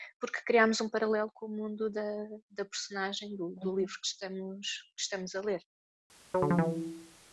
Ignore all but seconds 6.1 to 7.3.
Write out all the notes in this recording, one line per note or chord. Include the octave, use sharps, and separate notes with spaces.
F#3
D3
F3
E3